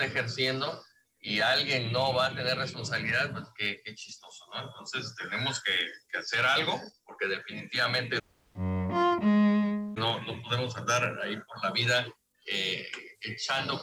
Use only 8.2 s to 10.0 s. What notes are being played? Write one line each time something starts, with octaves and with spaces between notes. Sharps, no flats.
F#2
F4
G#3